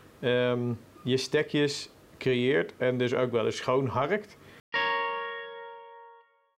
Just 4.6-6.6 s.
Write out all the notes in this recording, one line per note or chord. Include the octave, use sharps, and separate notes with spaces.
A#4 C#5